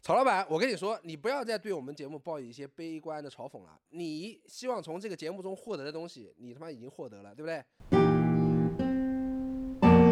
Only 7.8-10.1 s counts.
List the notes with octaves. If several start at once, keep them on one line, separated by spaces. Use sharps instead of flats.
A#2 E3 D#4 G4
C4
F2 B2 A#3 D5 A5